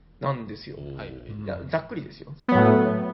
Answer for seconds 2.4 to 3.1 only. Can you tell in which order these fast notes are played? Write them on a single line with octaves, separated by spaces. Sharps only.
B3 F#3 A2 A3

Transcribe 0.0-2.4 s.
なんですよ。はいざっくりですよ。